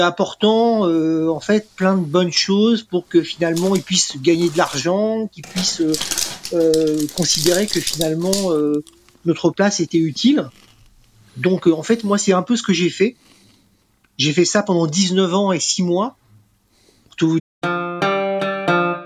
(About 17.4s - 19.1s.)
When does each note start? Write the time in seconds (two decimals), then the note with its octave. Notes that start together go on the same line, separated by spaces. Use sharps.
17.63 F3
18.02 G3
18.41 G3
18.68 F3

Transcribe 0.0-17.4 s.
apportant euh, en fait plein de bonnes choses pour que finalement il puisse gagner de l'argent, qu'il puisse euh, considérer que finalement notre place était utile. Donc en fait moi c'est un peu ce que j'ai fait. J'ai fait ça pendant 19 ans et 6 mois pour tout vous